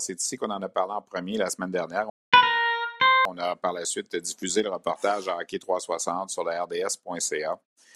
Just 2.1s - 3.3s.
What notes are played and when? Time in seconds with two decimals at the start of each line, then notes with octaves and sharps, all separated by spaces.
2.34 B4
2.43 A#4
3.01 C5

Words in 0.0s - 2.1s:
C'est ici qu'on en a parlé en premier la semaine dernière.